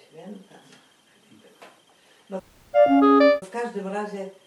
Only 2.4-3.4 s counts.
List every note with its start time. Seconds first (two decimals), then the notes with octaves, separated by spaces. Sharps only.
2.74 D5 F5
2.88 C#4
3.01 G#4
3.20 D5